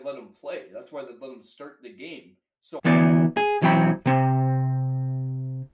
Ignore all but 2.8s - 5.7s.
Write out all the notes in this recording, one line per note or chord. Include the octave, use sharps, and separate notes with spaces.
D2 E3 B3 D5
G#4
B1 E3 F#3 C4 G5 B5
C3 C4